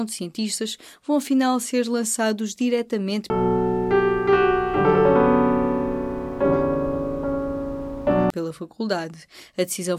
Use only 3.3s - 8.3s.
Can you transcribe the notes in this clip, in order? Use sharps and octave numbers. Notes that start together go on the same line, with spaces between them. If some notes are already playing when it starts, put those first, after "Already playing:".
Already playing: B2 F#3 A4
G4
G4
F#4
G2 D3 F#3 G4
A4
A4
C#4
B3
E2 D3 G3 C#4
C#4
B2 F#3 D4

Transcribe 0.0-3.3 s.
de cientistas vão afinal ser lançados diretamente